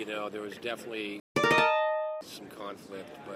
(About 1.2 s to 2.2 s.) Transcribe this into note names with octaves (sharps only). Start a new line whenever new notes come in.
D5
A#4
D#5
A5